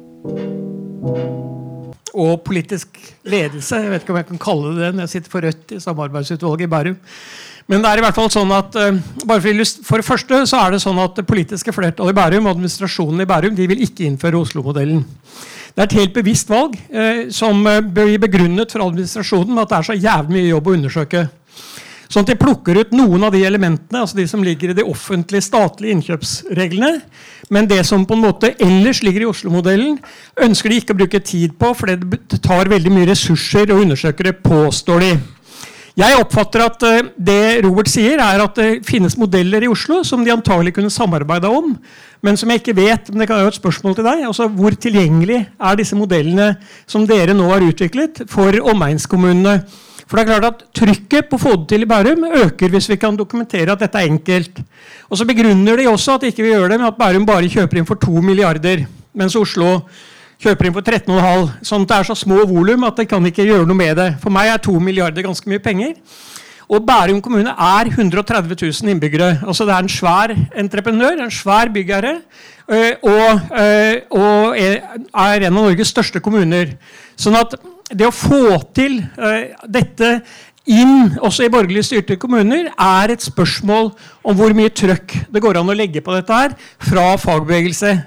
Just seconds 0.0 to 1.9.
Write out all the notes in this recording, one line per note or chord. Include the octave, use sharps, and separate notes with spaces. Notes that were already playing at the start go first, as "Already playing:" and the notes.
Already playing: E3 B3
D#3 G3 B3
C3 E3 B3 D#4